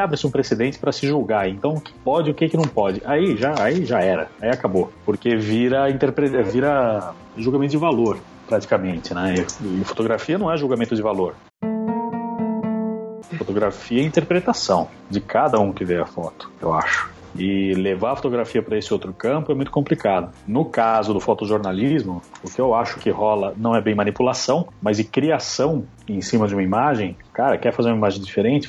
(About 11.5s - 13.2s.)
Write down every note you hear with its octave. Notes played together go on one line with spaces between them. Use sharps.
A3
A#3
A#3
A3
A3